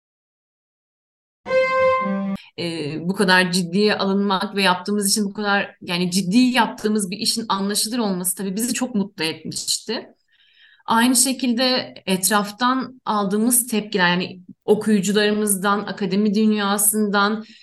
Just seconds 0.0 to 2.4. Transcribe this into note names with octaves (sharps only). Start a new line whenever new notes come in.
C5
G3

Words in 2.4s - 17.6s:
E, bu kadar ciddiye alınmak ve yaptığımız için bu kadar yani ciddi yaptığımız bir işin anlaşılır olması tabii bizi çok mutlu etmişti. Aynı şekilde etraftan aldığımız tepkiler yani okuyucularımızdan, akademi dünyasından,